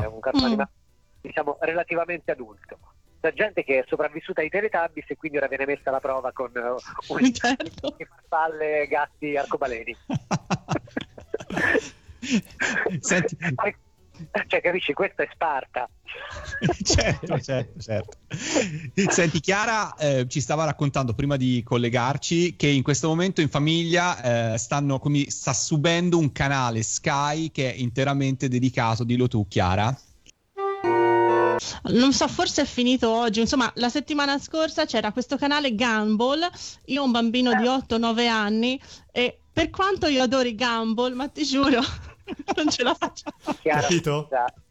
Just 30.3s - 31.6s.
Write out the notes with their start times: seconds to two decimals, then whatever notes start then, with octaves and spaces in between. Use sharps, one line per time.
30.57 G4
30.84 A#2 F4 F#5 A#5
31.28 A3 B4 A5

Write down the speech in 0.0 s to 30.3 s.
è un cartone mm. diciamo relativamente adulto c'è gente che è sopravvissuta ai Teletubbies e quindi ora viene messa alla prova con uh, un certo. farfalle, gatti, arcobaleni. Senti. Cioè, capisci, questa è Sparta. certo, certo, certo. Senti, Chiara eh, ci stava raccontando prima di collegarci che in questo momento in famiglia eh, stanno, come, sta subendo un canale Sky che è interamente dedicato, dillo tu, Chiara